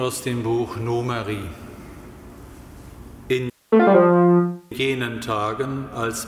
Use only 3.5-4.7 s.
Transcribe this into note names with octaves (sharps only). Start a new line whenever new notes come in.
A3
F4
G3
F3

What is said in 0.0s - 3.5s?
aus dem Buch Numeri. In